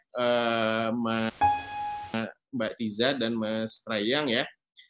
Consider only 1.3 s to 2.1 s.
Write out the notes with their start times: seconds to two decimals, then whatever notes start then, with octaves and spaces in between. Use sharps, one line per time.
1.41 G#5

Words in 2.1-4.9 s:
Mbak Tiza dan Mas Trayang ya.